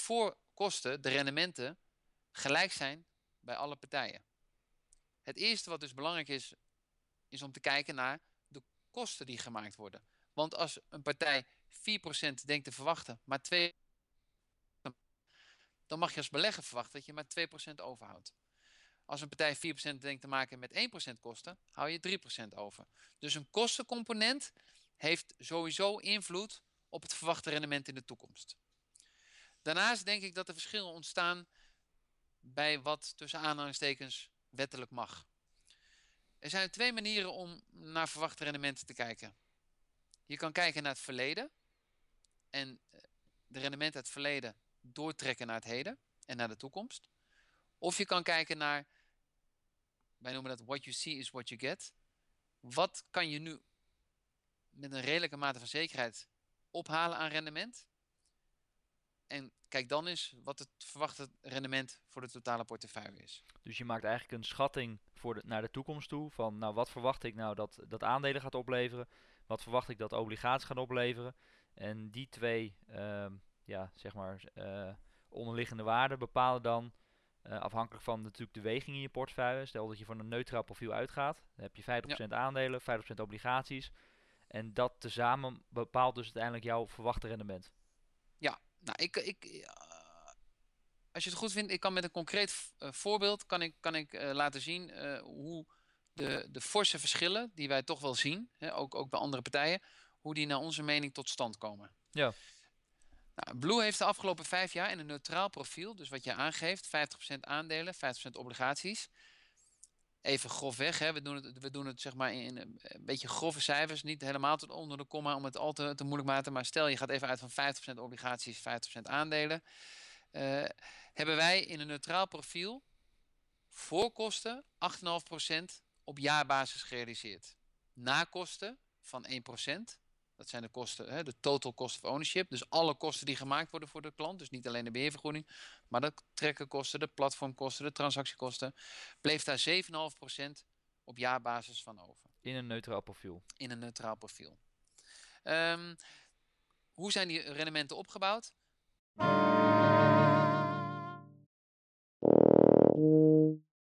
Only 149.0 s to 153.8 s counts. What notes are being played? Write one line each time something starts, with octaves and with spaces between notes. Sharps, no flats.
A2 D3 G3 D#4 F4
D#1
D#3